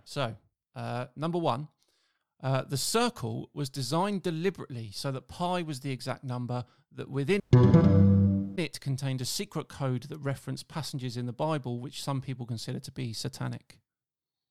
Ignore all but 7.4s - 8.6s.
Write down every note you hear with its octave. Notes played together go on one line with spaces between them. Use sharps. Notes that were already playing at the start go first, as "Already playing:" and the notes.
B2
G2
E3
G2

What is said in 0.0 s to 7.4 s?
So, uh, number one, uh, the circle was designed deliberately so that pi was the exact number that within